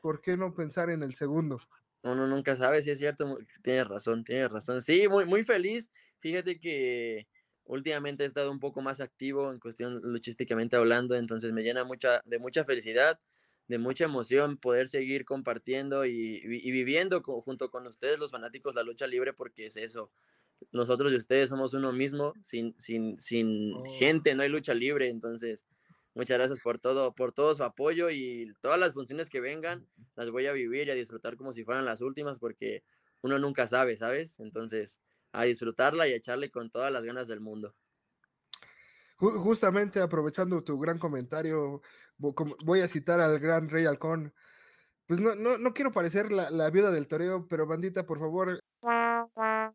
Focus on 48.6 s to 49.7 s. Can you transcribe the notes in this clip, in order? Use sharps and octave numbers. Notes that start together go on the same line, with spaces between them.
A#3
A3